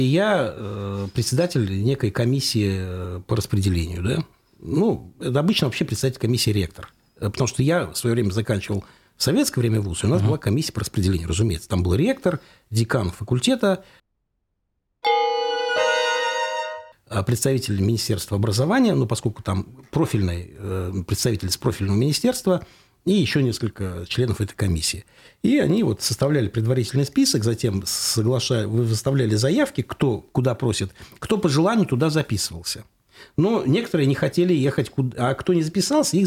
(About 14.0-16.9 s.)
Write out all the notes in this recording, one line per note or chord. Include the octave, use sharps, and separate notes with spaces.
A#4 B4 G#5 F#6
C5 D#5 A#5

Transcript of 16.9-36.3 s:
а, представитель Министерства образования, ну, поскольку там профильный э, представитель с профильного министерства и еще несколько членов этой комиссии. И они вот составляли предварительный список, затем соглашали, выставляли заявки, кто куда просит, кто по желанию туда записывался. Но некоторые не хотели ехать, куда, а кто не записался, их